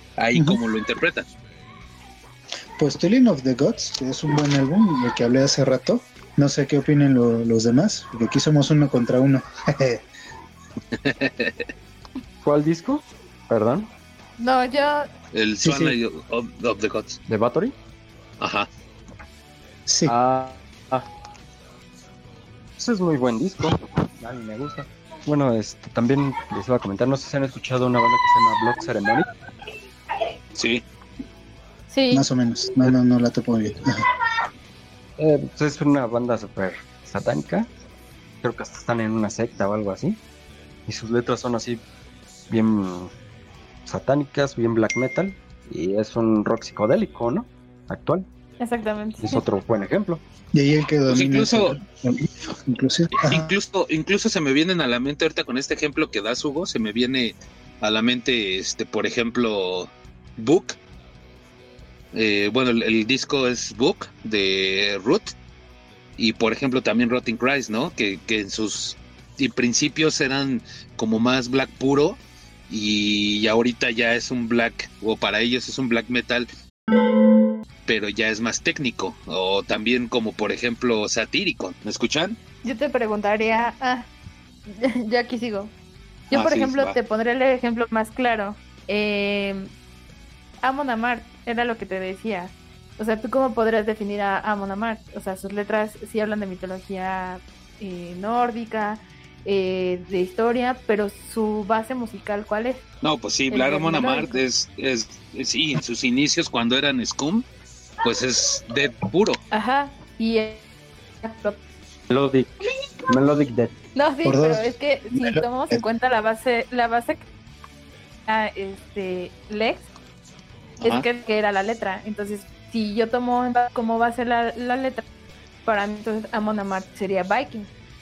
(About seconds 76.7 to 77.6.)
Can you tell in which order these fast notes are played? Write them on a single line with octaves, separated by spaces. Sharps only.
A3 B4 C5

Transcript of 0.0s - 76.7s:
ahí Ujú. como lo interpretan. Pues Tooling of the Gods, que es un buen álbum del que hablé hace rato. No sé qué opinen lo- los demás, porque aquí somos uno contra uno. ¿Cuál disco? Perdón. No, yo. El Sí, Swan sí. Of, of the Gods. ¿De Battery? Ajá. Sí. Ah, ah. Ese es muy buen disco. A mí me gusta. Bueno, este, también les iba a comentar, no sé si han escuchado una banda que se llama Blood Ceremony. Sí. Sí. Más o menos. No, no, no la topo bien. Eh, pues es una banda súper satánica. Creo que hasta están en una secta o algo así. Y sus letras son así bien satánicas, bien black metal. Y es un rock psicodélico, ¿no? Actual. Exactamente. Es otro buen ejemplo. Y ahí el que Pues incluso-. Incluso, incluso se me vienen a la mente ahorita con este ejemplo que das, Hugo, se me viene a la mente, este, por ejemplo, Book. Eh, bueno, el, el disco es Book de Root. Y por ejemplo también Rotting Christ, ¿no? Que, que en sus y principios eran como más black puro. Y ahorita ya es un black, o para ellos es un black metal,